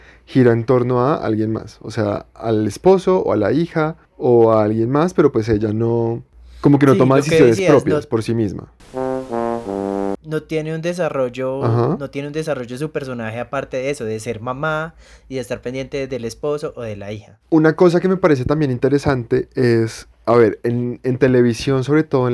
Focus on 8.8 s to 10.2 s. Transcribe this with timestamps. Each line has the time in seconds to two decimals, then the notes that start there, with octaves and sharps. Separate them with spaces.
8.95 C3
9.30 A#2
9.66 G2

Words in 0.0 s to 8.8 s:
gira en torno a alguien más, o sea, al esposo o a la hija o a alguien más, pero pues ella no, como que no toma decisiones propias por sí misma.